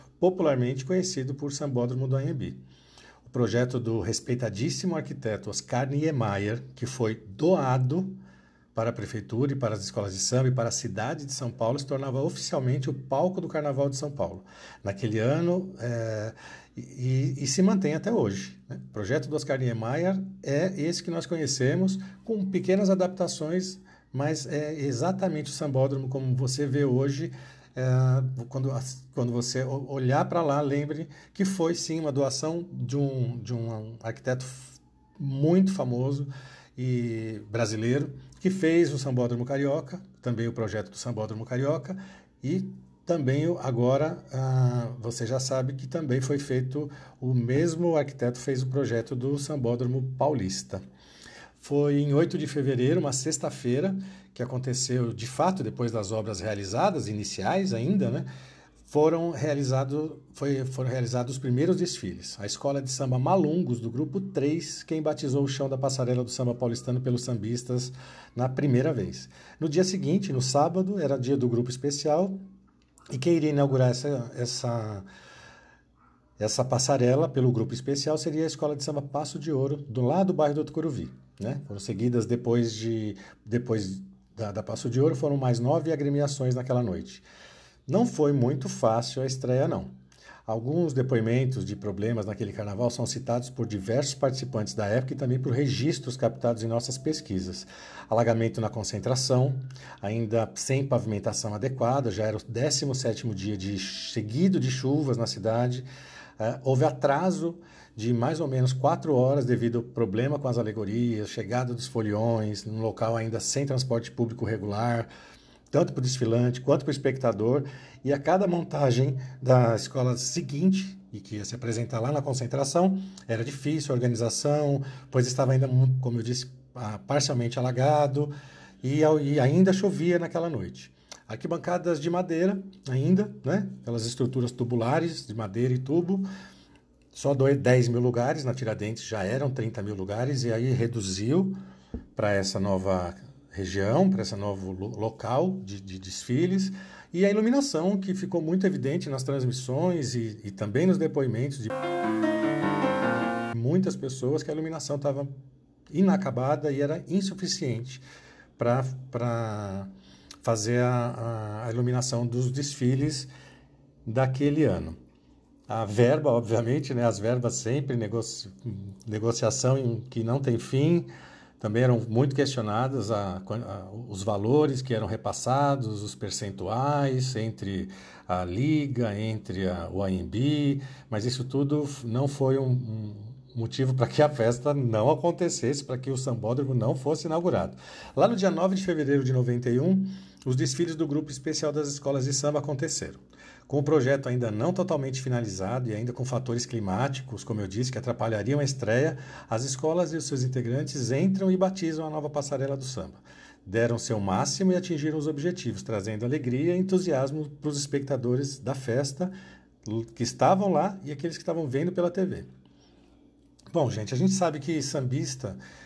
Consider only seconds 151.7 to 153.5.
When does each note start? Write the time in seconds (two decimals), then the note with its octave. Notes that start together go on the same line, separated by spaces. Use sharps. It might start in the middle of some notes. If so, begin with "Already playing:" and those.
Already playing: G1 C4
151.82 F4
152.03 A2
152.22 D#4
152.43 D3
152.62 G2
152.82 C4
153.02 A#2
153.21 A#2